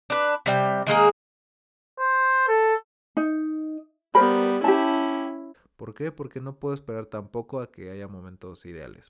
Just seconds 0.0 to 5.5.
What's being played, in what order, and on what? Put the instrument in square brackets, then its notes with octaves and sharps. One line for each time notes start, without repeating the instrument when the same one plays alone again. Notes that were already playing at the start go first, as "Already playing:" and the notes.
[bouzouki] D4 B4
C3 G3 G5
D#3 G#3 A#3 G#4
[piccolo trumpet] C5
A4
[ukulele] D#4
[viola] G3 B3 [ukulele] A#4 C5 B5
[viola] C#4 E4 [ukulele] G4 A5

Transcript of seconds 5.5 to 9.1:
¿Por qué? Porque no puedo esperar tampoco a que haya momentos ideales.